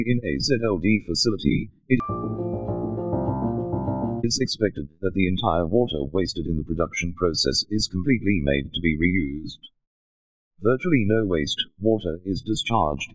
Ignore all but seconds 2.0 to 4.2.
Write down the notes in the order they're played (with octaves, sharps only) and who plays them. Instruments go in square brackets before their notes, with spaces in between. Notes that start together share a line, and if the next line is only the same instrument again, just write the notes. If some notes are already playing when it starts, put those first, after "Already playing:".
Already playing: [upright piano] D6
A#1
A2
F3
A#1
A#1
A2
F3
C2
C2
A#2
F3
C2
C2
A#2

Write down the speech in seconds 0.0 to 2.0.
in a ZLD facility, it